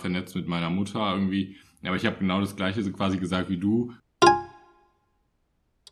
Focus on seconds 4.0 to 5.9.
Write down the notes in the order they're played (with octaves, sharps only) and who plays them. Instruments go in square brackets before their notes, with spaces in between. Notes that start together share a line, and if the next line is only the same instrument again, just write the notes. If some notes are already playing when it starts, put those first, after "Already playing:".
[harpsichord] F4 G#5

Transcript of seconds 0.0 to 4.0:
vernetzt mit meiner Mutter irgendwie. Aber ich habe genau das gleiche so quasi gesagt wie du.